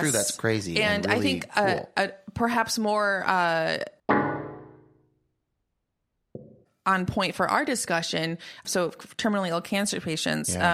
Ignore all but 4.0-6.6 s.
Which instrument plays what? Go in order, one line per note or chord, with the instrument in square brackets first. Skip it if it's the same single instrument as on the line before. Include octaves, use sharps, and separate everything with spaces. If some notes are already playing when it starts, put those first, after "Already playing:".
[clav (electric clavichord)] C#2 G#2 B2 D3